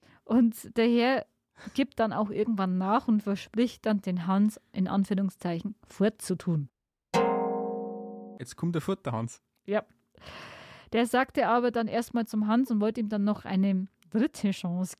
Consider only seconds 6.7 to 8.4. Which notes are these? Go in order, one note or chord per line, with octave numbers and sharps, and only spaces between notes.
F#3 G#3 A#3 C4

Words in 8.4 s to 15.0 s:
Jetzt kommt der Futter Hans. Ja. Der sagte aber dann erstmal zum Hans und wollte ihm dann noch eine dritte Chance